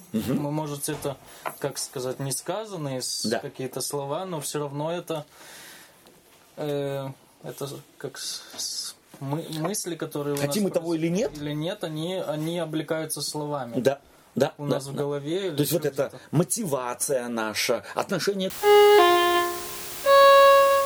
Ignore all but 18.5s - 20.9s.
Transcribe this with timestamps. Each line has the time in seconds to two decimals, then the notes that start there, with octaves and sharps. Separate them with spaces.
18.63 G#4
18.98 F4
20.06 C#5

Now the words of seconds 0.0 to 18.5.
Мы, может, это, как сказать, не сказанные Да. какие-то слова, но все равно это, э, это как с- мы- мысли, которые Хотим мы того или нет? или нет, они, они облекаются словами. Да. Да, У да, нас в да. голове. или То есть вот это мотивация наша, отношение